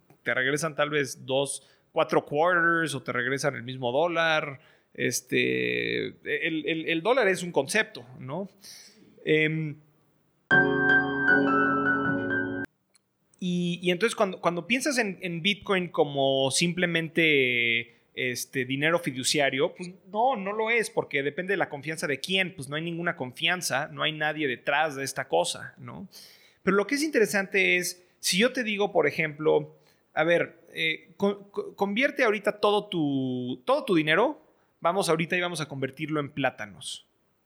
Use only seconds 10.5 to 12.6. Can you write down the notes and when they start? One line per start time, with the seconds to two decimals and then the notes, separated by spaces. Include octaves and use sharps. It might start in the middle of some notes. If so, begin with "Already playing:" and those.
10.51 E2 C#3 F#3 G6
10.89 G6
11.28 F#1 F#2 C#3 G3 F#6
11.47 E6
11.66 E6
11.85 F#6
12.04 B1 A2 F#3 C#4 F#6
12.30 G6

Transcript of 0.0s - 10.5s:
te regresan tal vez dos, cuatro quarters o te regresan el mismo dólar. Este, el, dólar es un concepto, ¿no? Em,